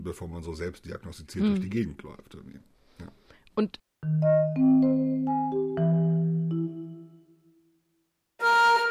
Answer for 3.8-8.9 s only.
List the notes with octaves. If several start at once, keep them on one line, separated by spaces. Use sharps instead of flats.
D#3
D#5
C4
C5
G#5
G4
E3
E4
A#4 F6